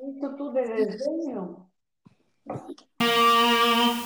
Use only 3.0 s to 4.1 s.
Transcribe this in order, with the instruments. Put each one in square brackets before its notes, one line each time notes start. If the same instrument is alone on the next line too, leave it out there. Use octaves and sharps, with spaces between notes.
[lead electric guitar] A#3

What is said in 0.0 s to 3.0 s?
Isso tudo é desenho?